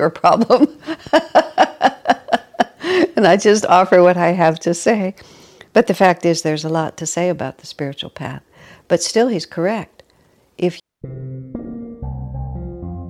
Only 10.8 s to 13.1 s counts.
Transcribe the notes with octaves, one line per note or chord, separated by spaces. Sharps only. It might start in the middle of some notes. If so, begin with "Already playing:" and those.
C3
A#3
C2
C2
F3
F2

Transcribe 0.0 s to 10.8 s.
your problem. and I just offer what I have to say. But the fact is, there's a lot to say about the spiritual path. But still, he's correct. If